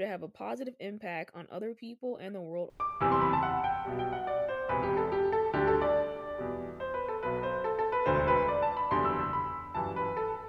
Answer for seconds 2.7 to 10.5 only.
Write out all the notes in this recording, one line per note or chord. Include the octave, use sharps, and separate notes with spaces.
D6
F#1 E2 C3 E3 G3 E6
C6
B5
A5
F#5
G5
B1 B2 G3
G5
F#5
D5
C5
E1 E2 C3 E3 B4
G4
A4
G4
A4
D2 D3 G3 G4
A4
D5
E2 B2 G3
C5
B4
A4
B1 B2 F#3 B4
C5
A4
A4
B4
E1 D2 D3 C5
B4
D5
A5
B5
F#1 E2 D3 G3 C6
E6
B5
G1 F#2 E3 G3 A5
B4
A4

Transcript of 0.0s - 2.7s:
to have a positive impact on other people and the world